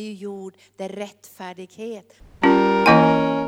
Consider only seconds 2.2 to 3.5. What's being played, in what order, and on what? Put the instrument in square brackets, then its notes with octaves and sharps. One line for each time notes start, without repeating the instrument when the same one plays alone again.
[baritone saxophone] G3 [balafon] C#4 F4 [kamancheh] A#4
[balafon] E3 A#3 E4 [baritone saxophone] C#4 [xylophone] D#5 G#5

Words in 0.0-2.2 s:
ny jord där rättfärdighet